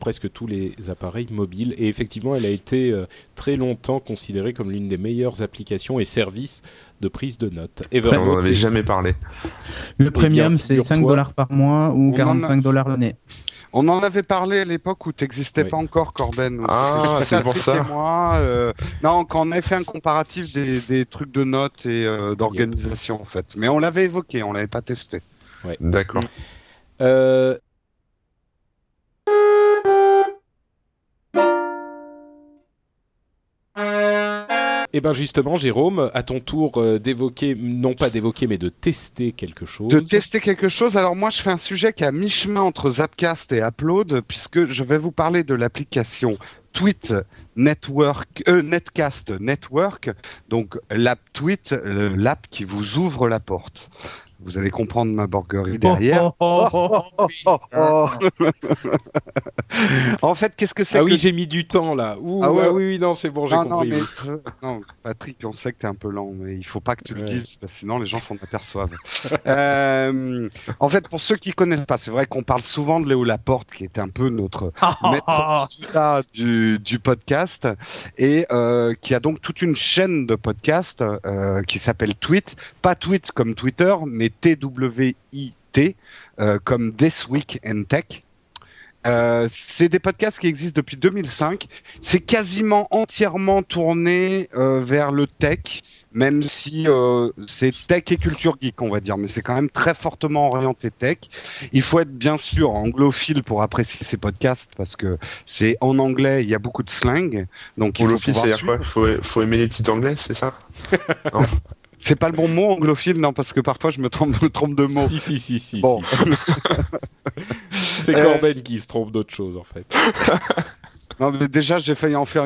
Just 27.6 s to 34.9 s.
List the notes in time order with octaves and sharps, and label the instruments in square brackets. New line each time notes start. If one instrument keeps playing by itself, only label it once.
[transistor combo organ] G#4
G4
[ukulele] D4 F4 D5 A#5
[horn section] G#3
A#3 C#4 C5 F5 G#5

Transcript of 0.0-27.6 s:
presque tous les appareils mobiles. Et effectivement, elle a été euh, très longtemps considérée comme l'une des meilleures applications et services de prise de notes. Evernote, on n'en avait jamais parlé. Le premium, c'est 5 dollars par mois ou 45 dollars l'année. On en avait parlé à l'époque où t'existais pas encore, Corben. Ah, c'est pour ça. Moi, euh, non, quand on avait fait un comparatif des, des trucs de notes et euh, d'organisation, en fait. Mais on l'avait évoqué, on l'avait pas testé. Ouais. D'accord. Euh,